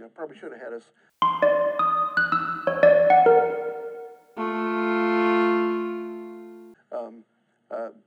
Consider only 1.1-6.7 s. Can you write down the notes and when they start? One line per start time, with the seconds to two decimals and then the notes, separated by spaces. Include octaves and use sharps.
1.22 C6
1.42 D5
1.79 D#6
2.17 F#6
2.32 E6
2.67 C#5
2.83 D5
3.10 F#5
3.26 A#4
4.37 A3 F4